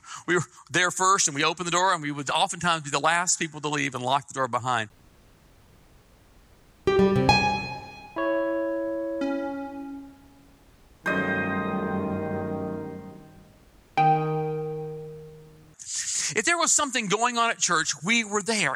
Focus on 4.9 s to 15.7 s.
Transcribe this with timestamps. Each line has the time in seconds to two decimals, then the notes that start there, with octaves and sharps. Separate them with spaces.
6.87 G4
6.99 G3
7.16 C3
7.29 G#5
8.16 E4 C#5
9.21 C#4
11.06 G2 D#3 F#3 G3 A3 C#4 C5 D#5
13.97 D#3 G5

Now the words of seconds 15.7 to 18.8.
If there was something going on at church, we were there.